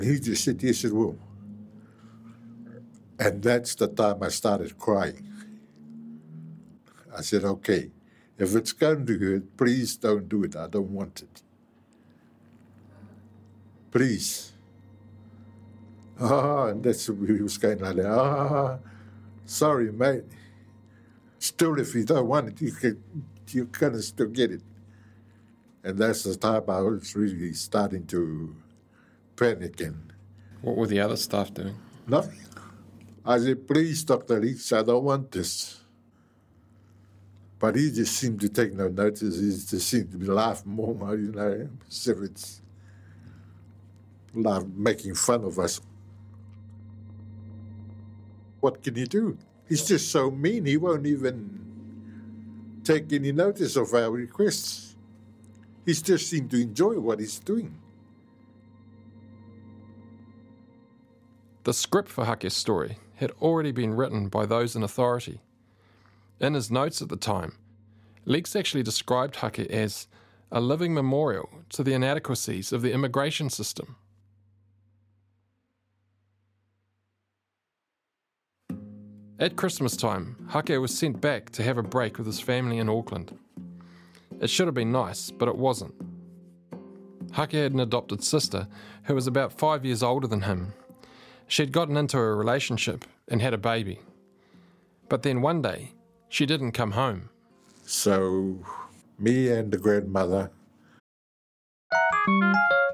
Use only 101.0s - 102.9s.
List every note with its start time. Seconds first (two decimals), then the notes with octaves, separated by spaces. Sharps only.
101.92 E5 F#5 A#5
102.13 G#4 D6
102.27 G3 C#6
102.41 F4
102.54 F5 G#5
102.71 C#5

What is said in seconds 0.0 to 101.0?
he just said, yes, it will. And that's the time I started crying. I said, okay, if it's going to hurt, please don't do it. I don't want it. Please. Ah, and that's he was going like that. Ah, sorry, mate. Still, if you don't want it, you can you can still get it. And that's the time I was really starting to panic and What were the other staff doing? nothing. I said, please, Dr. Leeks, I don't want this. But he just seemed to take no notice. He just seemed to be laughing more, you know, as if it's laugh, making fun of us. What can he do? He's just so mean, he won't even take any notice of our requests. He just seems to enjoy what he's doing. The script for Hake's story had already been written by those in authority. In his notes at the time, Leeks actually described Hake as a living memorial to the inadequacies of the immigration system. At Christmas time, Hake was sent back to have a break with his family in Auckland. It should have been nice, but it wasn't. Hake had an adopted sister who was about five years older than him. She'd gotten into a relationship and had a baby. But then one day, she didn't come home. So, me and the grandmother